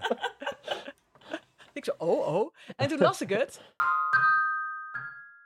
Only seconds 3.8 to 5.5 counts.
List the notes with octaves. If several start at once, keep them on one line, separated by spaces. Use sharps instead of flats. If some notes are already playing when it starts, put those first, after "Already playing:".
Already playing: C6 D#6 F6
D#6 G6
F6 G#6